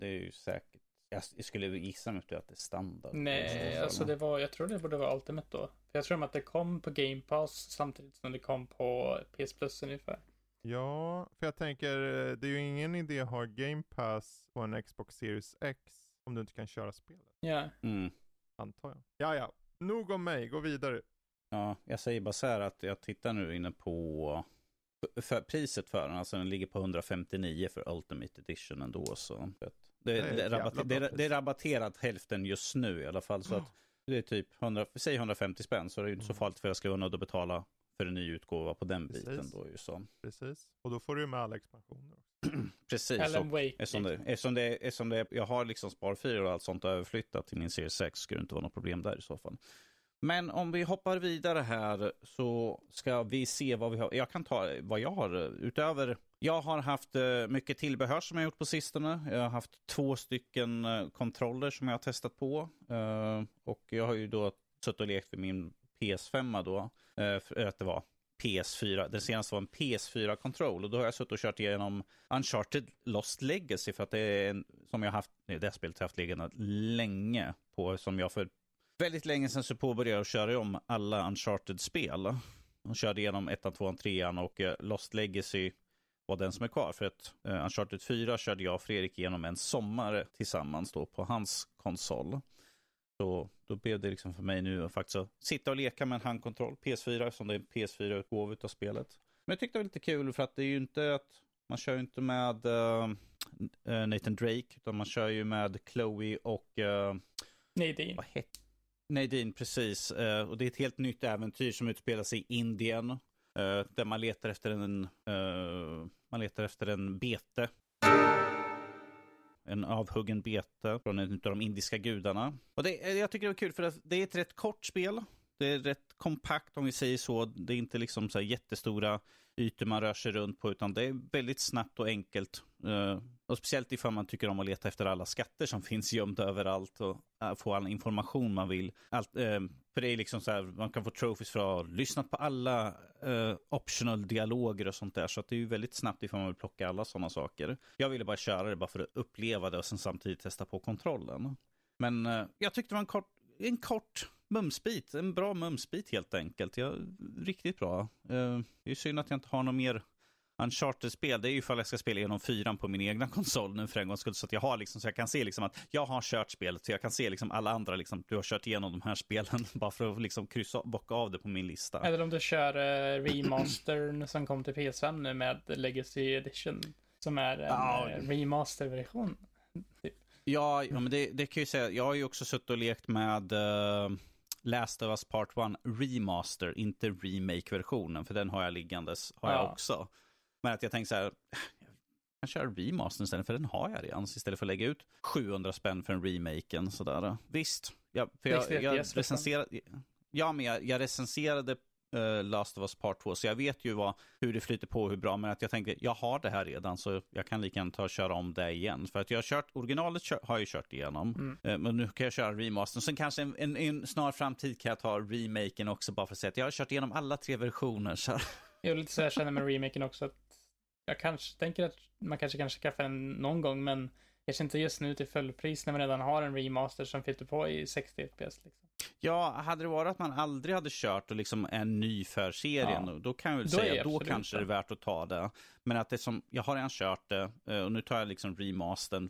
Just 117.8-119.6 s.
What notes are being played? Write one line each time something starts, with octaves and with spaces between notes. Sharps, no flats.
D4 D#4 G4 A4 A#4